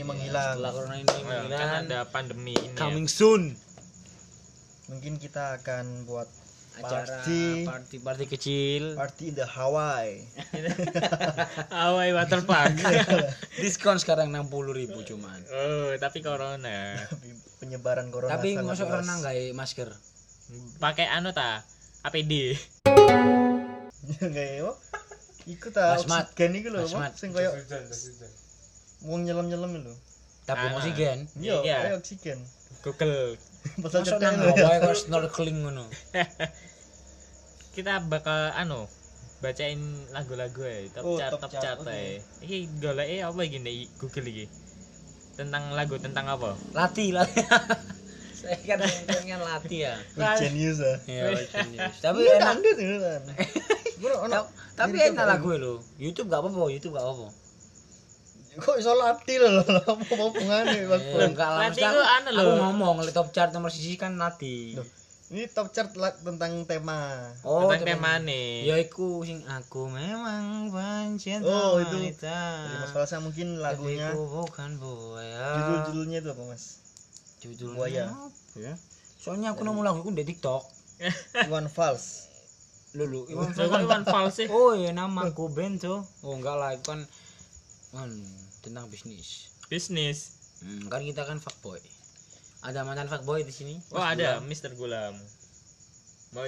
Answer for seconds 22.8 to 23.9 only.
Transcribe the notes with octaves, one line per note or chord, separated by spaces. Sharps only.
C#4
G#4
B3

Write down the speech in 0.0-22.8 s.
ya, menghilang. setelah corona ini kan menghilang. ada pandemi ini ya. coming soon. Mungkin kita akan buat acara Party. party party kecil party in the Hawaii Hawaii Waterpark. diskon sekarang 60.000 ribu cuman oh, tapi corona. penyebaran corona tapi masuk renang gak masker Pakai anu ta? APD.